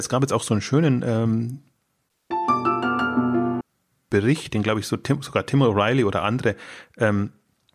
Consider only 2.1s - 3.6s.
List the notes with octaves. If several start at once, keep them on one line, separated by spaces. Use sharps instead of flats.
F4 A5
B2 D6
F4 E6
B3 F6
B3 F6
B2
F4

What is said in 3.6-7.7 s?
Bericht, den glaube ich so Tim, sogar Tim O'Reilly oder andere ähm,